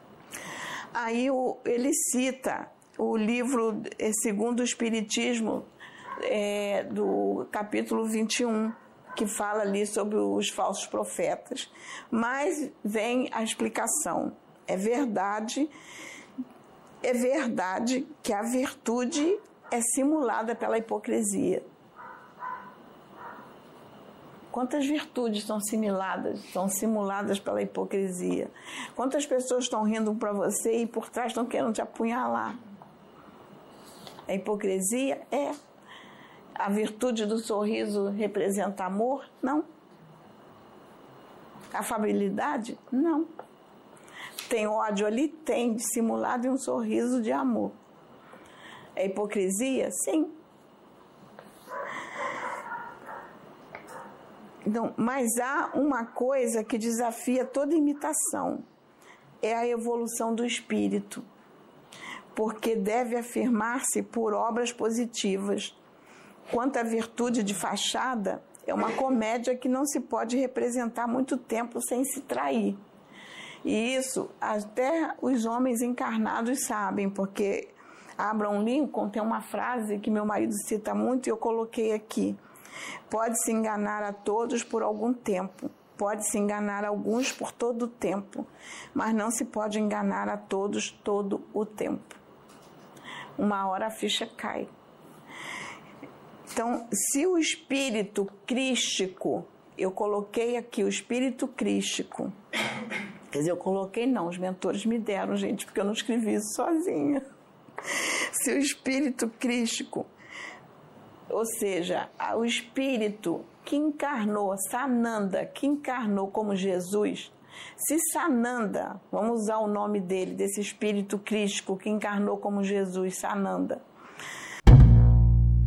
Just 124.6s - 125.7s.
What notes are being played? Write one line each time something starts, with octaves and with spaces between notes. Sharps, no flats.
A#1 C3
A#1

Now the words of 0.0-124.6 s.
Aí ele cita o livro é, segundo o Espiritismo, é, do capítulo 21, que fala ali sobre os falsos profetas. Mas vem a explicação. É verdade, é verdade que a virtude é simulada pela hipocrisia. Quantas virtudes são simuladas, são simuladas pela hipocrisia? Quantas pessoas estão rindo para você e por trás estão querendo te apunhalar? A hipocrisia é. A virtude do sorriso representa amor? Não. Afabilidade? Não. Tem ódio ali? Tem, dissimulado em um sorriso de amor. É hipocrisia? Sim. Então, mas há uma coisa que desafia toda imitação: é a evolução do espírito, porque deve afirmar-se por obras positivas. Quanto à virtude de fachada, é uma comédia que não se pode representar muito tempo sem se trair. E isso até os homens encarnados sabem, porque Abraham Lincoln tem uma frase que meu marido cita muito e eu coloquei aqui. Pode-se enganar a todos por algum tempo, pode-se enganar alguns por todo o tempo, mas não se pode enganar a todos todo o tempo. Uma hora a ficha cai. Então, se o espírito crístico, eu coloquei aqui o espírito crístico, quer dizer, eu coloquei não, os mentores me deram, gente, porque eu não escrevi isso sozinha. Se o espírito crístico ou seja, o espírito que encarnou, Sananda, que encarnou como Jesus, se Sananda, vamos usar o nome dele, desse espírito crístico que encarnou como Jesus, Sananda,